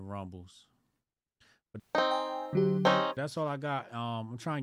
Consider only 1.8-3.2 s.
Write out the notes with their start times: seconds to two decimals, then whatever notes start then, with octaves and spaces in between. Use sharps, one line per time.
1.95 C4 D#4
2.11 G5 G#5
2.53 D3 F#3 G4
2.85 C4 C#4 D#4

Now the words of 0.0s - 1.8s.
Rumbles. But